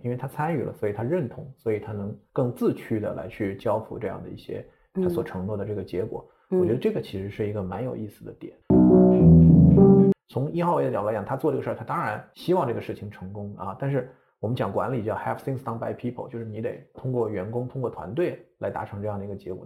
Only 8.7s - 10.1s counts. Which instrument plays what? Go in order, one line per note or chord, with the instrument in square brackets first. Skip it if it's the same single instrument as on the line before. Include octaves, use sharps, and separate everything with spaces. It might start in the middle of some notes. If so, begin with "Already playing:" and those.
Already playing: [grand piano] B1
F#3
E2
F#1
G3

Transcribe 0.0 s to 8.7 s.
因为他参与了，所以他认同，所以他能更自驱的来去交付这样的一些他所承诺的这个结果。我觉得这个其实是一个蛮有意思的点。